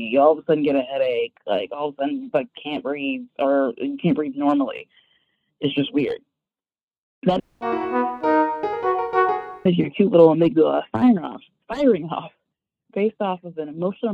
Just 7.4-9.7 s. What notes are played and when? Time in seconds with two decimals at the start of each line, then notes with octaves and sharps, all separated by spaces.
7.62 A#3 F#4
7.72 E4
7.81 F#4
7.92 B3
8.23 D#4 A#4
8.63 G#4
8.72 A#4
8.83 F#4 B4
8.98 A#4
9.13 F#4 A#4
9.29 G#4